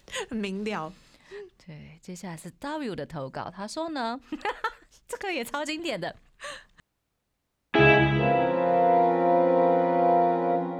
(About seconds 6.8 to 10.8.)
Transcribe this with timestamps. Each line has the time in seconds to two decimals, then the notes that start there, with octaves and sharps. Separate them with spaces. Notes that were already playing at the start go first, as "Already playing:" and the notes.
7.75 C#2 E4 G#4
8.17 F3 C4 C#4 F4 A#4 B4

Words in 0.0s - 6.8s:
很 明了。对，接下来是 W 的投稿，他说呢，这个也超经典的，